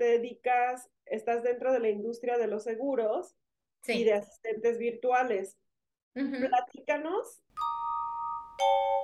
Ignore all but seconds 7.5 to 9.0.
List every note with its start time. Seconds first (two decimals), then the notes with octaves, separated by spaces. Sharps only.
7.57 A#5 D6 D#6
8.59 C#5 G5 A5